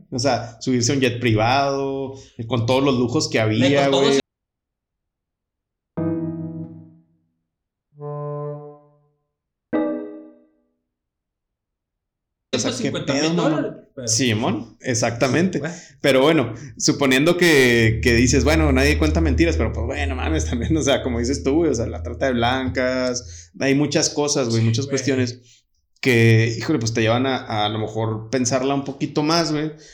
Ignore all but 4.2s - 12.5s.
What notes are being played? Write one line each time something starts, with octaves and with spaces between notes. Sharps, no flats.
G2 E3 B3 D#4
D3
B3 D#4 G#4 D5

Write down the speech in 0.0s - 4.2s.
O sea, subirse a un jet privado, con todos los lujos que había, güey.